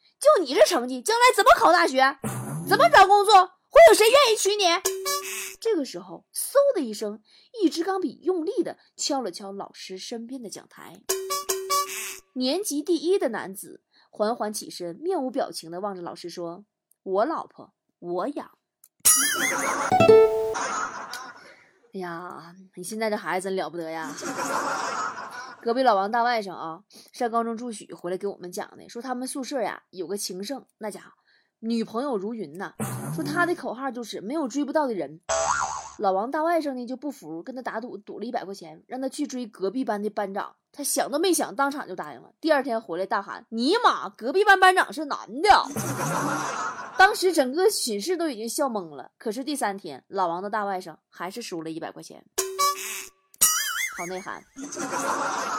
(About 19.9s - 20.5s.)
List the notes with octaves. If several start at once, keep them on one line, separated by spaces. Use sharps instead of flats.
F#5
E5
A4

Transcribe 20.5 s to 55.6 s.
哎呀，你现在这孩子真了不得呀！隔壁老王大外甥啊，上高中住宿回来给我们讲的，说他们宿舍呀有个情圣，那家伙女朋友如云呐。说他的口号就是没有追不到的人。老王大外甥呢就不服，跟他打赌，赌了一百块钱，让他去追隔壁班的班长。他想都没想，当场就答应了。第二天回来大喊：“尼玛，隔壁班班长是男的！”当时整个寝室都已经笑懵了。可是第三天，老王的大外甥还是输了一百块钱。好内涵。